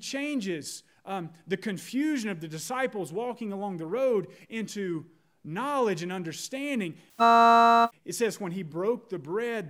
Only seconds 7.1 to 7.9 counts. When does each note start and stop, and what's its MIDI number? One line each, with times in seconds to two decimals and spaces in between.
7.20 7.84 58
7.20 7.84 88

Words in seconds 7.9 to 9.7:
It says, when he broke the bread,